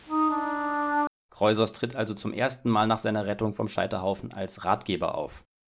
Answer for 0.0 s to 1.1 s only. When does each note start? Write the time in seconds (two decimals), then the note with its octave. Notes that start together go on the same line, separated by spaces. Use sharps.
0.08 D#4
0.30 D4